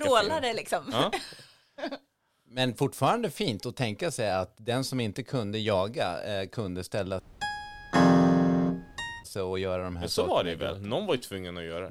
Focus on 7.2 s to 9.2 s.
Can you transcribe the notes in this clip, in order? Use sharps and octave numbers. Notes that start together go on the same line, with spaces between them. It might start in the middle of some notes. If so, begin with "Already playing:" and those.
G#5
F2 C3 D#3 G3 G#5
A#5